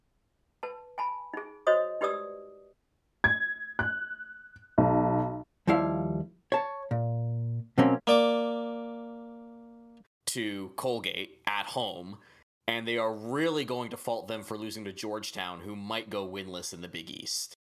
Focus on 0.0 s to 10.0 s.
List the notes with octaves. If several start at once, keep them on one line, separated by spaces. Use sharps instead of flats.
B4 A5
G#5 A5 B5
D#4 G#4
F#4 C5 C#5 D#5 D#6
D#4 G4 B4 D5 D#6 E6
G#6
F#6
B1
D#2 F3 G3 E4 F5
C#5 A5
A#2
B2 F#3 A#3 C4 C#4
A#3 D5 D6